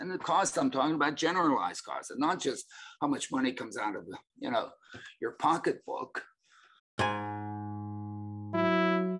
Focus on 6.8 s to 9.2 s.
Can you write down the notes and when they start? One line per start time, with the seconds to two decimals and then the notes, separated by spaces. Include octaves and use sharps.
6.99 G#2 G#5
8.54 F#3 E4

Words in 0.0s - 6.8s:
And the cost I'm talking about generalized cost, and not just how much money comes out of you know, your pocketbook,